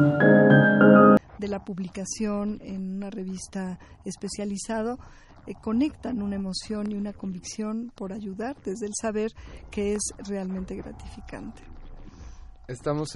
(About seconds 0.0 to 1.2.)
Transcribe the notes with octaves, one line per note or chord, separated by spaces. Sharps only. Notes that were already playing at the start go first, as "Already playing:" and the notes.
Already playing: D3 F6
G#3 C4 D#4 G#6
D3 G6
G#3 C4 D#4 F6
D#6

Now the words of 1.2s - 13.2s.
de la publicación en una revista especializado, eh, conectan una emoción y una convicción por ayudar desde el saber que es realmente gratificante. Estamos